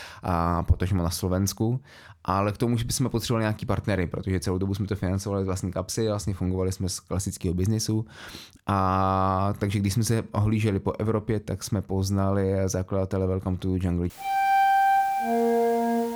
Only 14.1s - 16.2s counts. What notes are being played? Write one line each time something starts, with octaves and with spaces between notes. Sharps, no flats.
G5
A#3